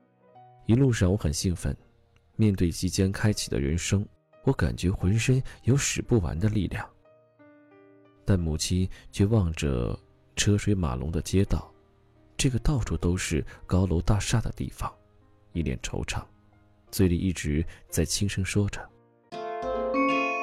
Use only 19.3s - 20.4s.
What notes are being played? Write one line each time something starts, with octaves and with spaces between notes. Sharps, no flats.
A3 F4
G#1 C4
A#3 G#4
C#4 C#6 C#7
F4 A4 E5 D#7 F7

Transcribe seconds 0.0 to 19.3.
一路上我很兴奋。面对即将开启的人生，我感觉浑身有使不完的力量。但母亲却望着车水马龙的街道，这个到处都是高楼大厦的地方，一脸惆怅，嘴里一直在轻声说着